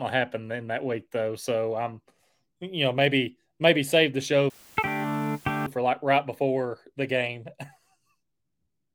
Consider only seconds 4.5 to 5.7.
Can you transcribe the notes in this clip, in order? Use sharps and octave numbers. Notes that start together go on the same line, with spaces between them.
A4
D3 A3 D4 G4
D3 A3 D4 G4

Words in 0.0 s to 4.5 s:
will happen in that week, though. So I'm, you know, maybe maybe save the show